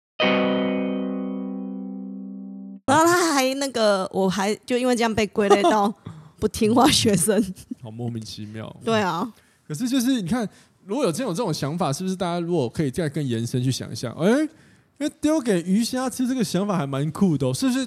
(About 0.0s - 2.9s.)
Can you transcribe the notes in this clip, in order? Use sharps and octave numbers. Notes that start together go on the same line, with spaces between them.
G3 C4 F#4 B4 C5 D#5